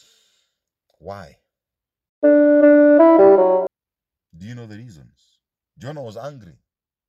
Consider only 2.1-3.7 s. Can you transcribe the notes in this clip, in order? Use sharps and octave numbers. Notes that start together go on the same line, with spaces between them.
D4
D4
E4
G3
F#3